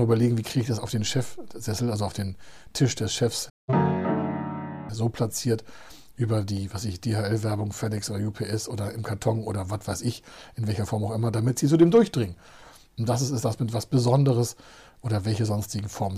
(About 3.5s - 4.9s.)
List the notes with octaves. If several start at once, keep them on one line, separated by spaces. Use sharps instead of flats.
C3
F#2 D3 F#3 A#3
F#2 D3 A3 D#4